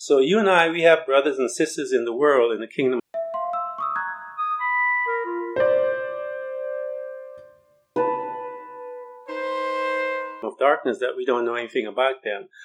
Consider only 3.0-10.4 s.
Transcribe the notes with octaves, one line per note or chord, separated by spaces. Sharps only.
E5
F5 C6
E6
C#6 D#6 E6
A#5 F#6 G#6
D#6
B5
A#4
F4
C5 D5
B4 A5
D#4 B4 C5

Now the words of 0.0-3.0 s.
So you and I, we have brothers and sisters in the world, in the kingdom